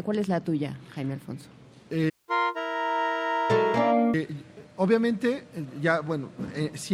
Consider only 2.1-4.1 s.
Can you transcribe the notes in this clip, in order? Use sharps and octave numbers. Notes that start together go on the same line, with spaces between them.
F4 A#4 C6
E4 A#4 A#5
F#3 G#3 A4
A#3 C#4 D4